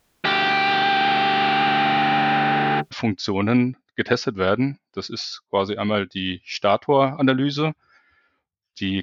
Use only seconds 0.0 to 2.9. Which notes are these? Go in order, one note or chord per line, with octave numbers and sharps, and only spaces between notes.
D2 G4